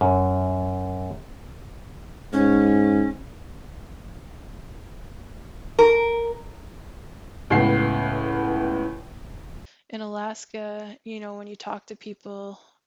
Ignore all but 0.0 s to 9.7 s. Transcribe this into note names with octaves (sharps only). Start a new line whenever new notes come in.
F#2
G#2 C#4
A#4
C#2 A2 B3 C7